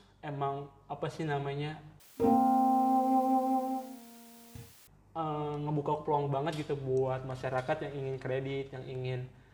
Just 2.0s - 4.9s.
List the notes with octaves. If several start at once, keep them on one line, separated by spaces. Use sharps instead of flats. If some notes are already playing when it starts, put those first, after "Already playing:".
A#3 C4 A#4